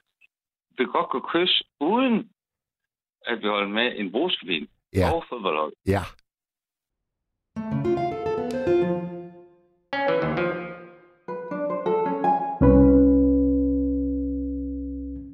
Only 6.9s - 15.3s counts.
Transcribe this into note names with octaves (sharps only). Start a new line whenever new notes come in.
A3
C#3
F4
F5
A4
A4
B3
C5
F4
F3
C#4
E3
D#2
F3
B4
D4
C5
A4
C#4
G#5
C2 C#4 B4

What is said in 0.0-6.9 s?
vi godt kunne kysse, uden at vi holdt med en brugskabine Ja. og fodboldhold. Ja,